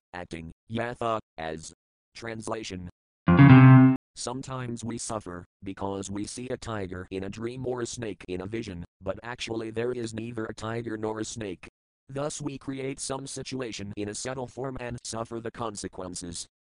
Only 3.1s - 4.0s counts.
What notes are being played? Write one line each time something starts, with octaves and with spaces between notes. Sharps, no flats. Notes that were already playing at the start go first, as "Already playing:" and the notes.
F2
C#3
C3